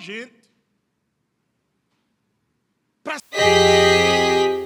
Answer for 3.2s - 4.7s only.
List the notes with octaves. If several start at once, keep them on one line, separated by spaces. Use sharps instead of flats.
F2 G4 G#4 D#5 B6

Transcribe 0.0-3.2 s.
gente. Para